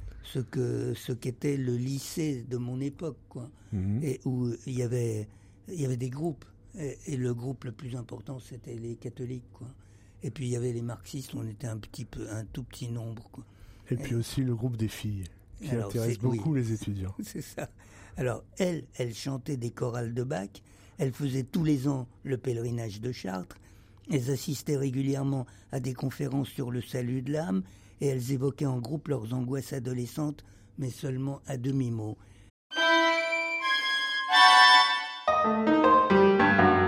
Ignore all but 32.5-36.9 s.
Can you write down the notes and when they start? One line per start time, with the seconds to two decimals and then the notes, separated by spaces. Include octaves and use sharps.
32.72 E4 G6
33.11 D7
33.62 C6 G#6
34.31 F#5 A5 B5 C#6 G6 A6
35.28 D#5
35.44 A3
35.67 D#4
35.84 C5
36.10 G3
36.40 G2
36.59 F#2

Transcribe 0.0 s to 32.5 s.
ce que ce qu'était le lycée de mon époque, quoi, mhm. et où il y avait il y avait des groupes, et, le groupe le plus important c'était les catholiques, quoi. Et puis il y avait les marxistes, on était un petit peu, un tout petit nombre, quoi. Et, puis aussi le groupe des filles qui intéresse beaucoup les étudiants. C'est ça. Alors elle, elle chantait des chorales de Bach. Elle faisait tous les ans le pèlerinage de Chartres. Elles assistaient régulièrement à des conférences sur le salut de l'âme et elles évoquaient en groupe leurs angoisses adolescentes, mais seulement à demi-mot.